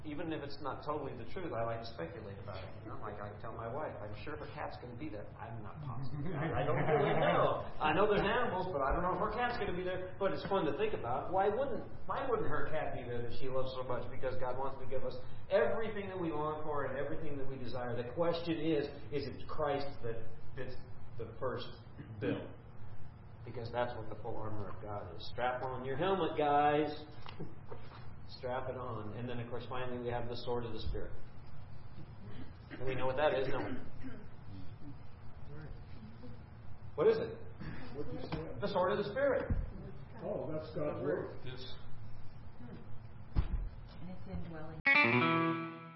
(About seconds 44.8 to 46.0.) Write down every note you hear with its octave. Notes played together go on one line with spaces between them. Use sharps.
C#4
D4
A#2
B2
E3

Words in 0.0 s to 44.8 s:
Even if it's not totally the truth, I like to speculate about it. You know, like I tell my wife, I'm sure her cat's going to be there. I'm not positive. I, don't really know. I know there's animals, but I don't know if her cat's going to be there. But it's fun to think about. Why wouldn't Why wouldn't her cat be there that she loves so much? Because God wants to give us everything that we long for and everything that we desire. The question is, is it Christ that fits the first bill? Because that's what the full armor of God is. Strap on your helmet, guys. Strap it on. And then, of course, finally, we have the sword of the Spirit. And we know what that is, don't we? What is it? What you say? The sword of the Spirit. Oh, that's God's word. This, And it's indwelling